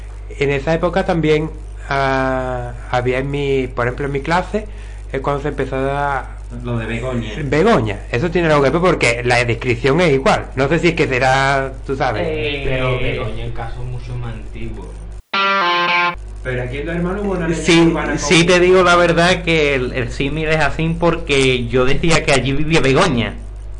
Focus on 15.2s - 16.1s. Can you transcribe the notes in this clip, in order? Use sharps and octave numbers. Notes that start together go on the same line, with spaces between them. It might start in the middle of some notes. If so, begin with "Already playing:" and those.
G3
F3
F3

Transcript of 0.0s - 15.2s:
En esa época también ah, había en mi, por ejemplo, en mi clase, es cuando se empezó a Lo de Begoña. Begoña. Eso tiene algo que ver porque la descripción es igual. No sé si es que será, tú sabes. Eh, Pero Begoña en caso mucho más antiguo.